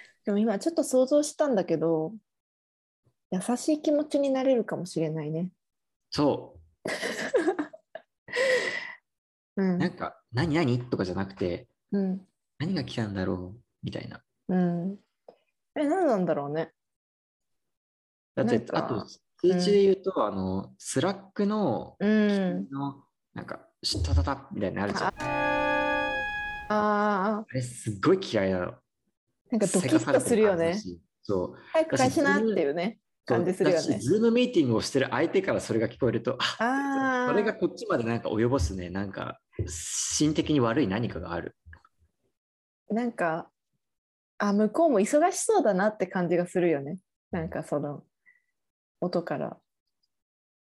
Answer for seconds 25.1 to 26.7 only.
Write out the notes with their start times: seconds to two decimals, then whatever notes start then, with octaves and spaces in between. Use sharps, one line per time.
25.20 C3 D#3 F3 D4 G#5 G#6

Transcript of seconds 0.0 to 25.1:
でも今ちょっと想像したんだけど、優しい気持ちになれるかもしれないね。そう んう、なんか、何何？とかじゃなくて、うん。何が来たんだろう？みたいな。うん。え、何なんだろうね。だってあと、通知で言うと、あの、 Slack の、うん。の、なんか、シュッタタタみたいなのあるじゃん。